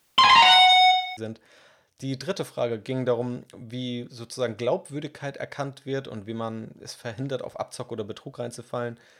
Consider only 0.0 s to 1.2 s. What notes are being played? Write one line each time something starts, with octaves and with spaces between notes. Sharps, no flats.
C6
G#5
C6
A#5
F#5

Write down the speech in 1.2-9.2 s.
sind. Die dritte Frage ging darum, wie sozusagen Glaubwürdigkeit erkannt wird und wie man es verhindert, auf Abzock oder Betrug reinzufallen.